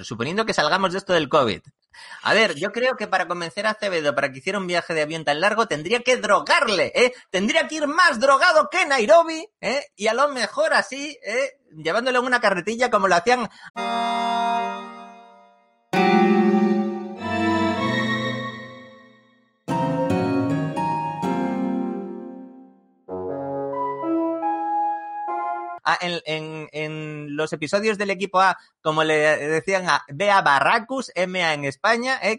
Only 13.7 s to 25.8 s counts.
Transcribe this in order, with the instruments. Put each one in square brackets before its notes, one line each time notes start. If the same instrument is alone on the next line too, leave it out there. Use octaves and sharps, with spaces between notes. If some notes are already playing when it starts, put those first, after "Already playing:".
[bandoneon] G3 A#3 F5 A#5 D#6
[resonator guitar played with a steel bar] F#3 G4 [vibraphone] G#3 A3 F4
[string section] G2 A3 A#3 E4 E6 A6
B2 A3 C5 C#6 A#6 B6
[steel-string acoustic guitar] E2 C#3 C4 C5 A5 A#5
A#2 C#4 F#4 D#5
D#3 C#5
G#5 A#5
G3 A#3 C4 F4
[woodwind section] F#2
C#3
B5
E4
G#5
F4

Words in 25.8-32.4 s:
en- en los episodios del equipo A, como le decían a Bea Barracus, MA en España, ¿eh?